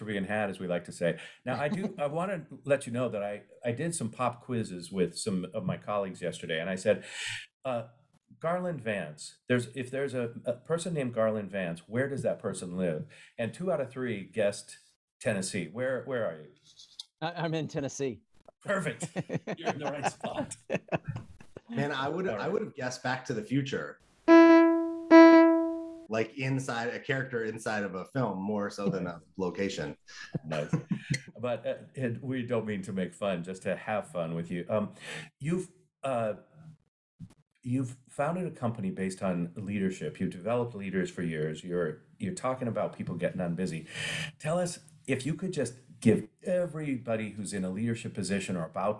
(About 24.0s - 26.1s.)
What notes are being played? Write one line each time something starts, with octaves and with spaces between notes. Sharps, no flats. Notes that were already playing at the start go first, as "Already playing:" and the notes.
E4
E4